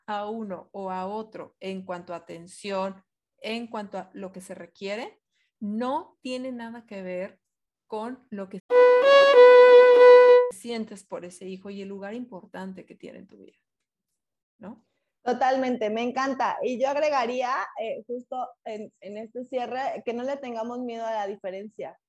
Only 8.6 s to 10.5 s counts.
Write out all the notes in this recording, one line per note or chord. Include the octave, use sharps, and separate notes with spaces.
B4
C#5
B4
B4